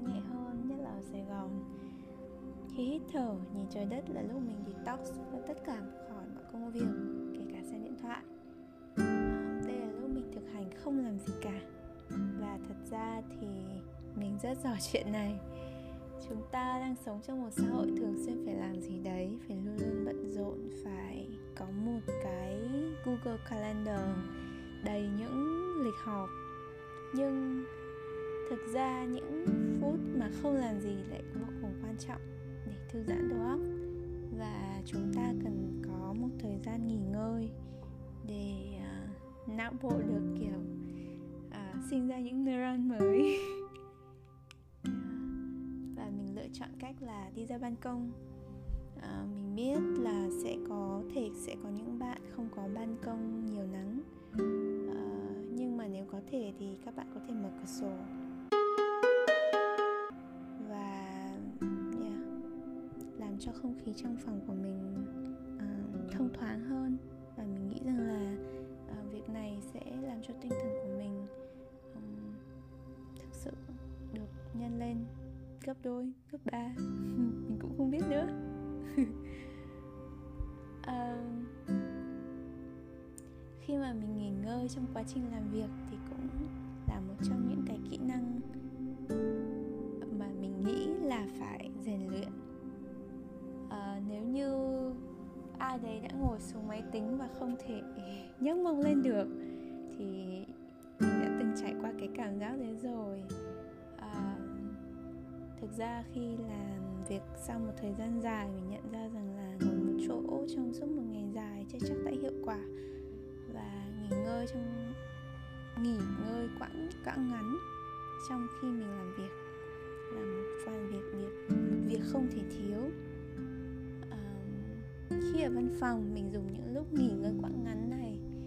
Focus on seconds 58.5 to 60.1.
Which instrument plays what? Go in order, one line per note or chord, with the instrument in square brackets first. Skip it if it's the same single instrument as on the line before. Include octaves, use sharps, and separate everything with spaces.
[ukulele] G#4
G#4
B4
D#5
G#4
G#4